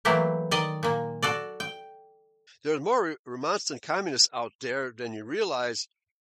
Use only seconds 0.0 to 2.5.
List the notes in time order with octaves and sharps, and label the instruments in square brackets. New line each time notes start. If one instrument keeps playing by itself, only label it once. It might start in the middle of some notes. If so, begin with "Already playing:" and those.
[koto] E3 F#3 A3 A#3 E4 G4
D#3 D5 D#5
A#2 A#3
F#4 A4 D5
G5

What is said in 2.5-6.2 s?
there's more remonstrant communists out there than you realize